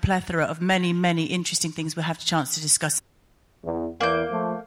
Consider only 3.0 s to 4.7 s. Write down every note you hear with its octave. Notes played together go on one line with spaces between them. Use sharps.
E2
E2 A#3 G6
F3 A3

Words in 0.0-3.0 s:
plethora of many, many interesting things we'll have a chance to discuss